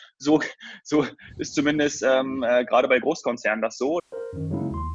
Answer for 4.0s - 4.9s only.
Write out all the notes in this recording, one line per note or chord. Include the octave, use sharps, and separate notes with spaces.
A#4 C5
F#2 D#3
C#3 F#3 G#3 A#3 D#4 E4
D#2 C6